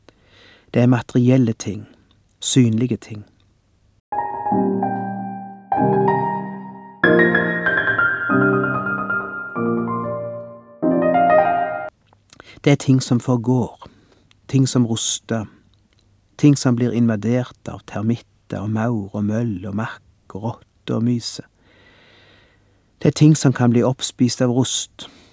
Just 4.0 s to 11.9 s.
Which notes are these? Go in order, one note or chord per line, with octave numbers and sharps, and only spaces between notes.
G#5
A#5
G#5
G#5
A#2 G3 C4 D#4 G5
G5
G5
C3 D#3 G3 G#5
G#5
A#5
F3 A#3 D#4 G#6
A#6
G#6
G6
G#6
G6
F6
C3 G3 D4 D#6
F6
D#6
F6
D#6
F6
D#6
F6
D#6
A#2 F3 A#3 D6
D6
D6
C6
D5
F3 C4 D#4
D5
D#5
F5
D#5
G5
F5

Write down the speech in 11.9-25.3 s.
Det er ting som forgår. Ting som ruster. Ting som blir invadert av termitter og maur og møll og makk og rotte og myse. Det er ting som kan bli oppspist av rust,